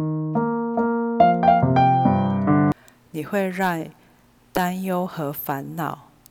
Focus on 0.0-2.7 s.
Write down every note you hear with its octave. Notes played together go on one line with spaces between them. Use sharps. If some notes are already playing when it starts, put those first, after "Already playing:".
Already playing: D#3
A#3
A#3
F3 F5
G5
F5
C3
G5
G2
D3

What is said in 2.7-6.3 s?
你会让担忧和烦恼